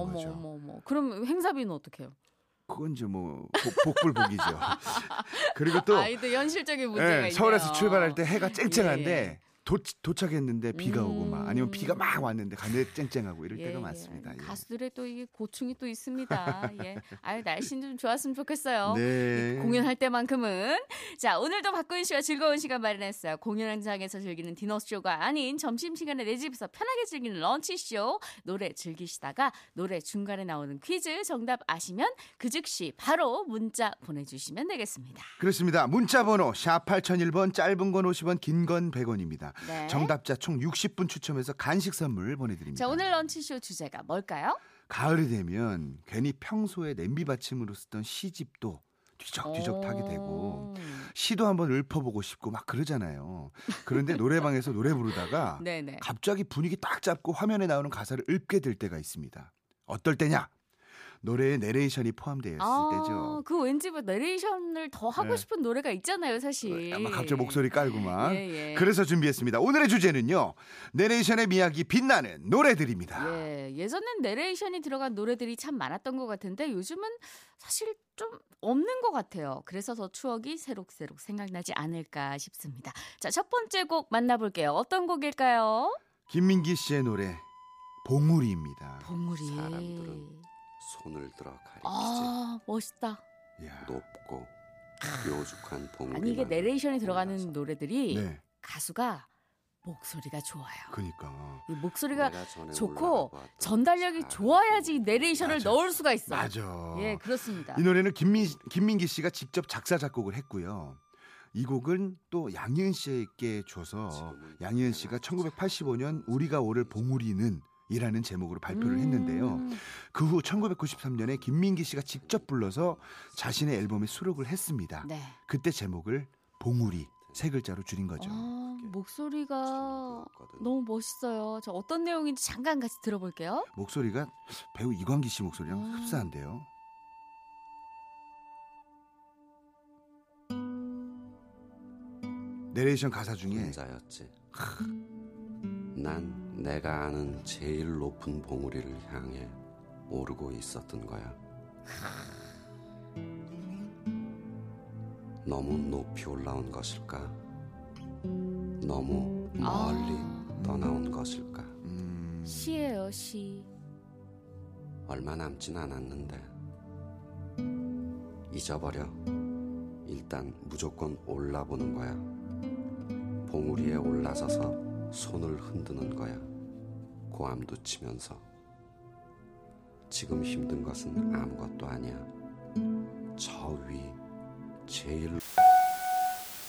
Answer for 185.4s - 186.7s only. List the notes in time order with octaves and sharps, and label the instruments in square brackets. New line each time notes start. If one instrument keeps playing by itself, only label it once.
[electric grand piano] F#5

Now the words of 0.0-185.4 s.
어머 거죠. 어머 어머. 그럼 행사비는 어떡해요? 그건 이제 뭐 복, 복불복이죠. 그리고 또 아이도 현실적인 문제가 예. 서울에서 출발할 때 해가 쨍쨍한데 예, 예. 도, 도착했는데 비가 오고 막 아니면 비가 막 음. 왔는데 가는데 쨍쨍하고 이럴 예, 때가 예. 많습니다. 예. 가수들의 또 이게 고충이 또 있습니다. 예. 아유, 날씨는 좀 좋았으면 좋겠어요. 네. 공연할 때만큼은. 자, 오늘도 박구윤 씨와 즐거운 시간 마련했어요. 공연장에서 즐기는 디너쇼가 아닌 점심 시간에 내 집에서 편하게 즐기는 런치쇼. 노래 즐기시다가 노래 중간에 나오는 퀴즈 정답 아시면 그 즉시 바로 문자 보내주시면 되겠습니다. 그렇습니다. 문자 번호 샵 8001번 짧은 건 50원 긴건 100원입니다. 네. 정답자 총 60분 추첨해서 간식 선물 보내드립니다. 자, 오늘 런치쇼 주제가 뭘까요? 가을이 되면 괜히 평소에 냄비 받침으로 쓰던 시집도 뒤적뒤적 하게 되고 오. 시도 한번 읊어보고 싶고 막 그러잖아요. 그런데 노래방에서 노래 부르다가. 갑자기 분위기 딱 잡고 화면에 나오는 가사를 읊게 될 때가 있습니다. 어떨 때냐? 노래에 내레이션이 포함되어 있을 아, 때죠. 그 왠지 뭐 내레이션을 더 하고 네. 싶은 노래가 있잖아요, 사실. 아마 갑자기 목소리 깔고만. 예, 예. 그래서 준비했습니다. 오늘의 주제는요. 내레이션의 미학이 빛나는 노래들입니다. 예, 예전엔 내레이션이 들어간 노래들이 참 많았던 것 같은데 요즘은 사실 좀 없는 것 같아요. 그래서 더 추억이 새록새록 생각나지 않을까 싶습니다. 자, 첫 번째 곡 만나볼게요. 어떤 곡일까요? 김민기 씨의 노래 봉우리입니다. 봉우리. 사람들은 손을 들어 가리키지 아, 멋있다. 높고 뾰족한 봉우리 아니, 이게 내레이션이 들어가는 노래들이 네. 가수가 목소리가 좋아요. 그니까. 이 목소리가 좋고 전달력이 좋아야지 내레이션을 맞아. 넣을 수가 있어. 맞아. 예, 그렇습니다. 이 노래는 김민, 김민기 씨가 직접 작사 작곡을 했고요. 이 곡은 또 양희은 씨에게 줘서 양희은 씨가 1985년 우리가 오를 봉우리는 이라는 제목으로 발표를 음. 했는데요. 그후 1993년에 김민기 씨가 직접 불러서 자신의 앨범에 수록을 했습니다. 네. 그때 제목을 봉우리 세 글자로 줄인 거죠. 아, 목소리가. 너무 멋있어요. 저 어떤 내용인지 잠깐 같이 들어볼게요. 목소리가 배우 이광기 씨 목소리랑 아. 흡사한데요. 내레이션 가사 중에 혼자였지. 난 내가 아는 제일 높은 봉우리를 향해 오르고 있었던 거야. 너무 높이 올라온 것일까? 너무 멀리 떠나온 것일까? 음, 시예요, 시. 얼마 남진 않았는데 잊어버려. 일단 무조건 올라보는 거야. 봉우리에 올라서서 손을 흔드는 거야. 고함도 치면서. 지금 힘든 것은 아무것도 아니야. 저 위, 제일